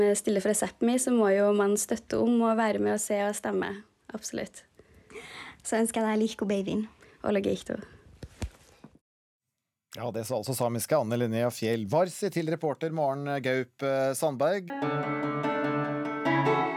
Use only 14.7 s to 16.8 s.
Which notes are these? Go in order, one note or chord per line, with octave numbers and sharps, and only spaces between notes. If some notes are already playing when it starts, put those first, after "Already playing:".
Already playing: C#4
D3
A3
D3
A3 D4
D3
A3
A3
C#3 C#4 E4
E3 F#4 A4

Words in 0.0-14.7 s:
stiller for resepten min, så må jo man støtte om og være med og se og stemme. Absolutt. Så ønsker jeg deg Lihko babyen. Og Logikto. Ja, det sa altså samiske Anne Linnea Fjell Varsi til reporter Maren Gaup eh, Sandberg.